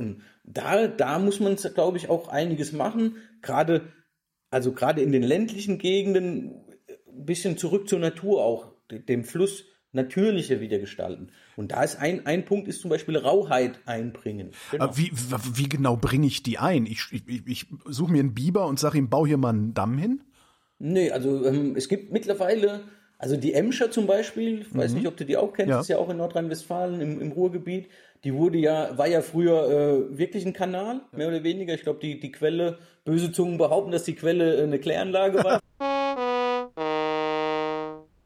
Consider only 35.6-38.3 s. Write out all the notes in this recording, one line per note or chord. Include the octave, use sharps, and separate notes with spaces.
C#4
B3
D#3